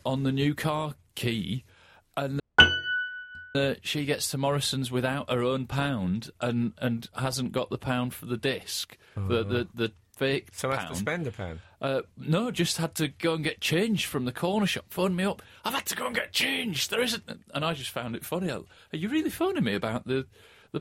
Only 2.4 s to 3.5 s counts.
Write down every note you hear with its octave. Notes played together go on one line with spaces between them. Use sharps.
F#6 F#7